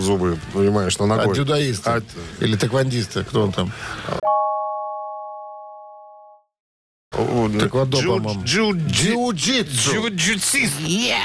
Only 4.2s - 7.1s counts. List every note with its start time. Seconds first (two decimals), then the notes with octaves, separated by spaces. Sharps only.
4.23 D#5 G#5 C#6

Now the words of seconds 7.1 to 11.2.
Тэквондо, джу- по-моему. джу- Джиу-джитсу. Джиу-джитсист.